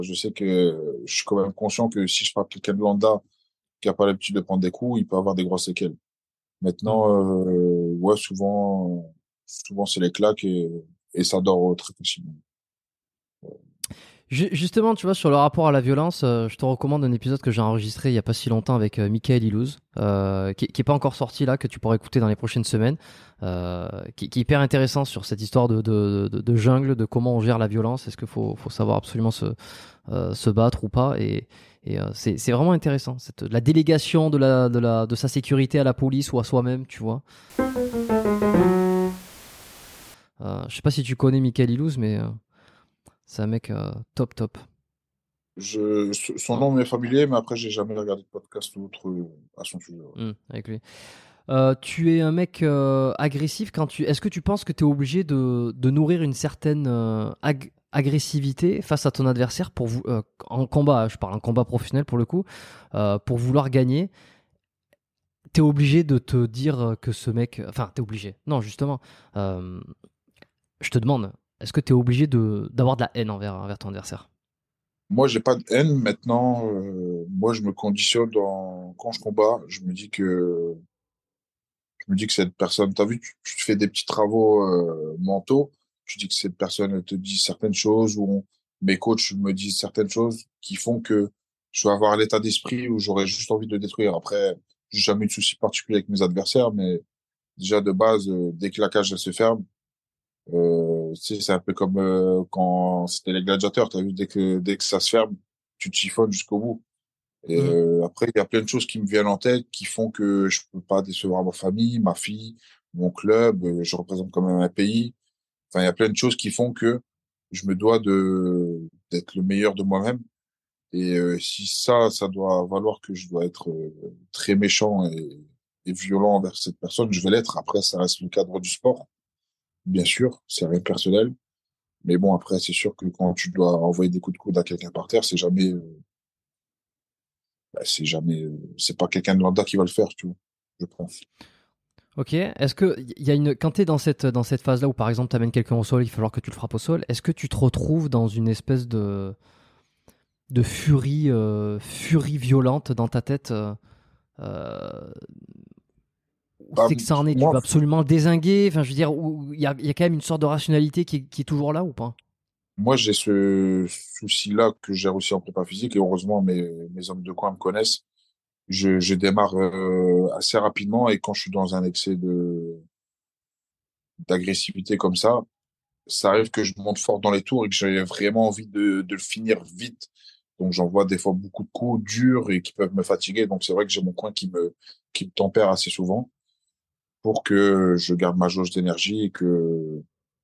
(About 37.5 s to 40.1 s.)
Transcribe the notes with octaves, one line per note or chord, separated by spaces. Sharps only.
C4
B3
A#3
A3
G#3
G#3
F3
F#3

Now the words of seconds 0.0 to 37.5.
Je sais que je suis quand même conscient que si je frappe quelqu'un de lambda qui a pas l'habitude de prendre des coups, il peut avoir des grosses séquelles. Maintenant, mmh. euh, ouais, souvent, souvent c'est les claques et, et ça dort très facilement. Justement, tu vois, sur le rapport à la violence, euh, je te recommande un épisode que j'ai enregistré il y a pas si longtemps avec euh, Michael Ilouz, euh, qui, qui est pas encore sorti là, que tu pourras écouter dans les prochaines semaines, euh, qui, qui, est hyper intéressant sur cette histoire de, jungle, de comment on gère la violence, est-ce qu'il faut, savoir absolument se, euh, se battre ou pas, et, c'est vraiment intéressant, la délégation de, sa sécurité à la police ou à soi-même, tu vois.